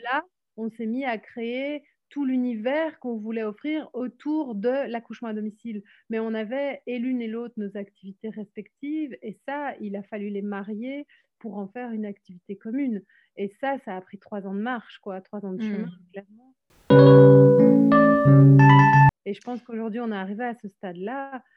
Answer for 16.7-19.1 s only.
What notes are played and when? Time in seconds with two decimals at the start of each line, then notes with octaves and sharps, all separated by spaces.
16.90 C#3 G3 C#4 B4
16.99 C#5
17.06 B4
17.58 E3 A3 C#4
17.92 D5
18.25 C#3 G3 C#4
18.59 A5
18.70 B5
18.79 A5
18.93 C#3 A5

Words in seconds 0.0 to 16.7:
là, on s'est mis à créer tout l'univers qu'on voulait offrir autour de l'accouchement à domicile. Mais on avait et l'une et l'autre nos activités respectives et ça, il a fallu les marier pour en faire une activité commune. Et ça, ça a pris trois ans de marche, quoi, trois ans de hmm. chemin, clairement.